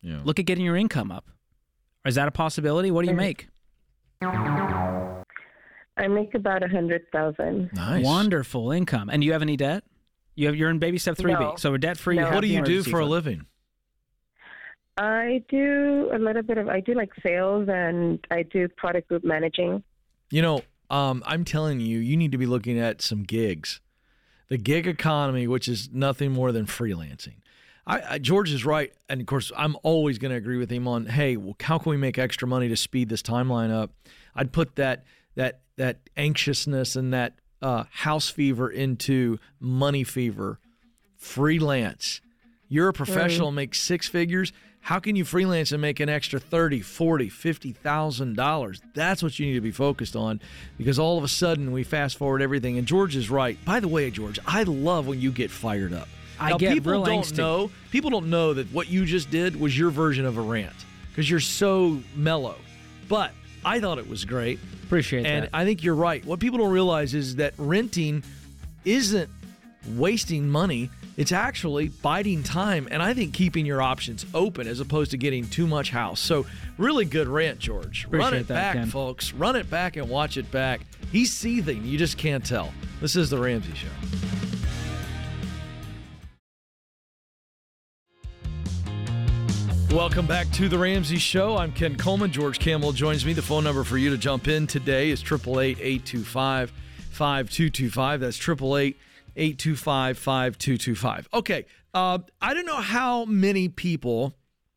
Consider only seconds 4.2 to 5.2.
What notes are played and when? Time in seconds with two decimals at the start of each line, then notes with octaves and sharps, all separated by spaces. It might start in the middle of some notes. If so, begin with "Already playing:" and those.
4.21 F#3
4.33 A2
4.45 D3
4.57 G3
4.69 F#2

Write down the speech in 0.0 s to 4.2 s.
Yeah. Look at getting your income up. Is that a possibility? What do you make?